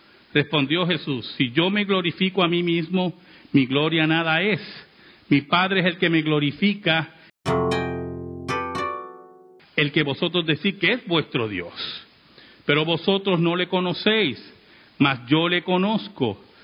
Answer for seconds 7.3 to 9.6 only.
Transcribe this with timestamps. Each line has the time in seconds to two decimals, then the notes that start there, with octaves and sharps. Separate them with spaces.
7.46 F2 C3 F#3
7.71 D#5 G5 G#5
8.48 G4 A4 B4
8.75 F#4 D5